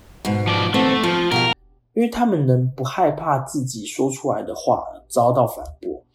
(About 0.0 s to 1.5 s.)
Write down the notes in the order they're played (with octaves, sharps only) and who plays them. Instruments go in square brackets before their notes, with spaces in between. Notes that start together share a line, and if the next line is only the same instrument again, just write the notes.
[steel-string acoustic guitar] G#2 B2
[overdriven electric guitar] F3 D5
[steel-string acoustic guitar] D#2 B3 C4 [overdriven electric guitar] A3
[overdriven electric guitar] F3 [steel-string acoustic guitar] F4
[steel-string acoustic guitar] B2 G4 F5 [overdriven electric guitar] A#4